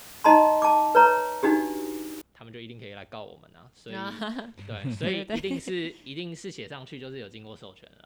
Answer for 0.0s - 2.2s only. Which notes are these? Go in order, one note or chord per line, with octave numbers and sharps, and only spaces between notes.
D#4 D#5 A5 A#5 C6
A5 D6
B4 C#5 A#5
D4 D#4 F#4 G4